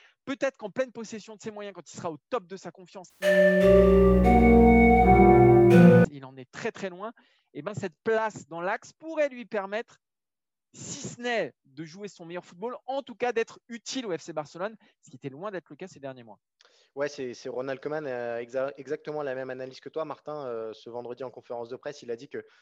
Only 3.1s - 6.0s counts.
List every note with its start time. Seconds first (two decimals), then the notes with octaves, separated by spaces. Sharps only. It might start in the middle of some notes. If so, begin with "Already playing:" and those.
3.23 F#3 D5
3.61 B1 G4
4.24 A#3 F#5
5.04 B2 G3 F4
5.71 A#2 F3 B4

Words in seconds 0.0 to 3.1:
Peut-être qu'en pleine possession de ses moyens, quand il sera au top de sa confiance,